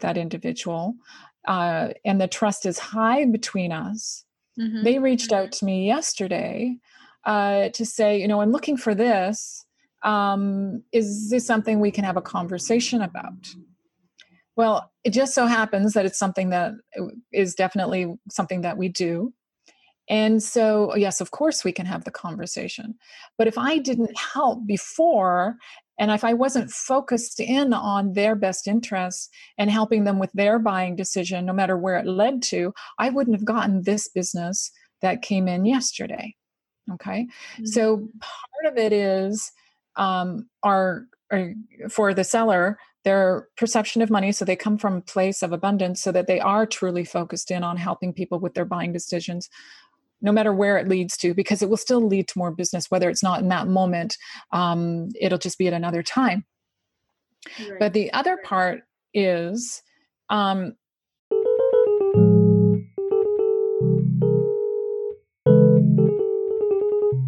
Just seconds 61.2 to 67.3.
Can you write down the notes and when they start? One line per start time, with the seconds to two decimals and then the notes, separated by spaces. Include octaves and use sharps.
61.31 G4 A4
61.45 A4 B4
61.59 A#4 C5
61.73 A4 B4
61.87 G#4
62.01 G4
62.14 A2 F3 G#3 G#4
62.98 G4
63.11 G4 A4
63.25 G#4
63.39 G4 A4
63.81 C3 E3 G3
64.22 G#4 A#4
65.46 C#3 E3 G#3 A4 B4
65.98 G4 A4
66.09 G#4
66.19 G4 A4
66.51 A4
66.61 G#4
66.71 G4
66.81 G#4
66.92 G#4
67.02 G#4
67.12 C3